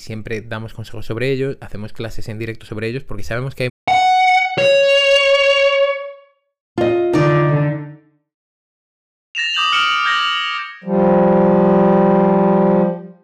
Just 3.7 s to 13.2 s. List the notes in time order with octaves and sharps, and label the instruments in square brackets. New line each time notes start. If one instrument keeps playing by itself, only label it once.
[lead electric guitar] F#5
C#5
[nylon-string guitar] F4 D#5
[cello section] D3 [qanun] D#4 D5
[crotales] A6 A#6 E7 F7
D6 D#6 G6 E7 F#7
D#6 F6 C#7 D7 E7 F#7
F6 G6 G#6 A#6
[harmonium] F3 G3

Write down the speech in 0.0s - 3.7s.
siempre damos consejos sobre ellos, hacemos clases en directo sobre ellos, porque sabemos que hay